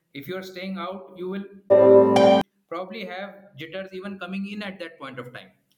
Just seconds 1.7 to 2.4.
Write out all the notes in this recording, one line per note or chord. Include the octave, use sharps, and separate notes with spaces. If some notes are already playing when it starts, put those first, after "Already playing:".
Already playing: A2 G3 C4
G5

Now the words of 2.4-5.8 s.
probably have jitters even coming in at that point of time